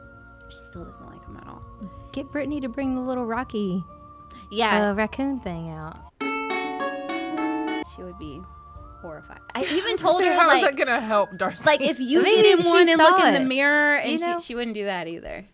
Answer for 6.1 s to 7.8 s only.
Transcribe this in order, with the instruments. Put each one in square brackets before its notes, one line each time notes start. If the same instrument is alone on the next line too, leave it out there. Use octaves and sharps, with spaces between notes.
[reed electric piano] C#4 [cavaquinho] A4
[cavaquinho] F#4
[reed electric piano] D4
[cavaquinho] C#5
[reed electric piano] E4 [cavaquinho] F#4
[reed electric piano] D#4
[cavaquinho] A4
F#4